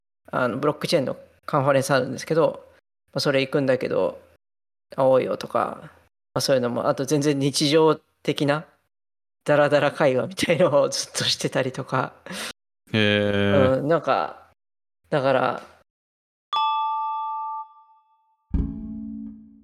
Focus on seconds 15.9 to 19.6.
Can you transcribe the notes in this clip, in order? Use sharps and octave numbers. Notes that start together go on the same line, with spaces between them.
A5 D6
A3 C#4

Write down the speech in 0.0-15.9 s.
あのブロックチェーンのカンファレンスあるんですけど、まあ、それ行くんだけど、会おうよとか、まあ、そういうのも、あと全然日常的な、ダラダラ会話みたいのをずっとしてたりとか、えー。うん、なんかだから